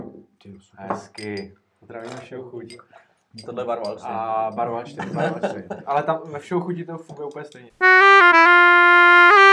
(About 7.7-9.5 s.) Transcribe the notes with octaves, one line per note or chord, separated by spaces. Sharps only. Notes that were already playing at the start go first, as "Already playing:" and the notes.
F#4
G4
F4
E4
F4
G#4
G4